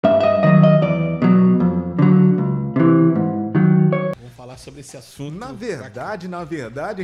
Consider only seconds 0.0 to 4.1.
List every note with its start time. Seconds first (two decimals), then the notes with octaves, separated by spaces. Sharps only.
0.04 G2 E5
0.20 E5
0.23 D#5
0.43 D#3 F#3 D#5
0.63 D#5
0.82 E2 D5
1.22 B2 F#3
1.60 F2
1.99 D3 F#3
2.38 C#2
2.76 C3 E3
3.15 G#2
3.55 D#3 F#3
3.93 C#5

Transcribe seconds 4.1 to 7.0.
vamos falar sobre esse assunto. Na verdade, na verdade, a